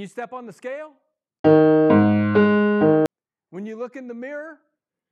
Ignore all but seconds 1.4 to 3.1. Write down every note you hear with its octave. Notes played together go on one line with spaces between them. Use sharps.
D#3
G#2
G#3
D#3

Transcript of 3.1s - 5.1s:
when you look in the mirror,